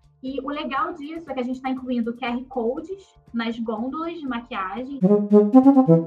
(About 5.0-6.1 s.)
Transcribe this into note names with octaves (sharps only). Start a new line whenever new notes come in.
F#3
G#3
G#3
C4
C#4
C4
E3